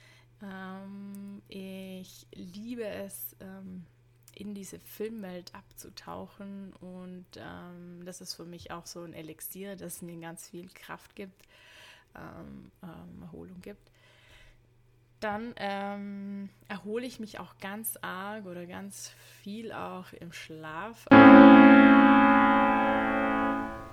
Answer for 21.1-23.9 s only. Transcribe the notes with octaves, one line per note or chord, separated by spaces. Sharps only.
A2 C4 C#4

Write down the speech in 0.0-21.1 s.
Ähm, ich liebe es, ähm, in diese Filmwelt abzutauchen und ähm, das ist für mich auch so ein Elixier, das mir ganz viel Kraft gibt, ähm, Erholung gibt. Dann ähm, erhole ich mich auch ganz arg oder ganz viel auch im Schlaf.